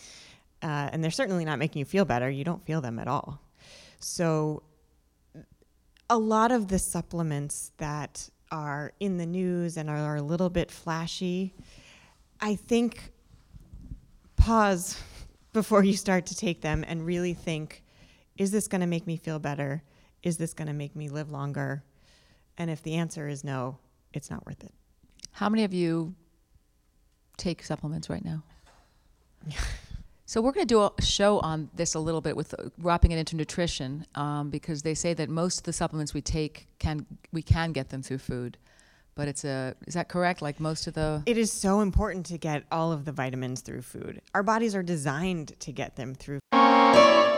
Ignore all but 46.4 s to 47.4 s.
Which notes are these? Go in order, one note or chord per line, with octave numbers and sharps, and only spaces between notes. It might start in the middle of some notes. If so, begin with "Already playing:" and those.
A#3 C4 C#4 C#6
E4 C#5 D5